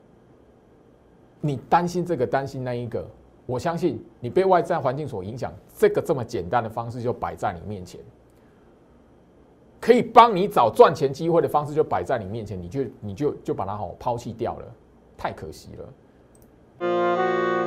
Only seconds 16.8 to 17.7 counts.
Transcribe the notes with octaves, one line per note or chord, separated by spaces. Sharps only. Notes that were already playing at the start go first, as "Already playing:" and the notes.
Already playing: A#2 F3 F4
F#4